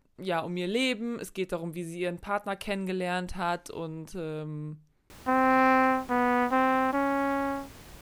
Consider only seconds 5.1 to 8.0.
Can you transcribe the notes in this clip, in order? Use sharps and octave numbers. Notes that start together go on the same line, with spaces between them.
C4
B3
C4
C#4